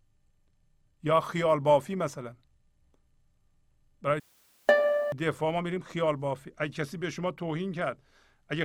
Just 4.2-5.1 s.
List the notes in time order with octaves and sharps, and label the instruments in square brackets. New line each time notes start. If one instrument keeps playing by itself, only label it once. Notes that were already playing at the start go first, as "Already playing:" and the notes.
[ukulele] D5